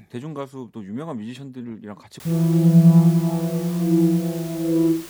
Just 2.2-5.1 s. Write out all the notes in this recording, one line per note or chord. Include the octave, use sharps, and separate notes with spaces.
E3 F3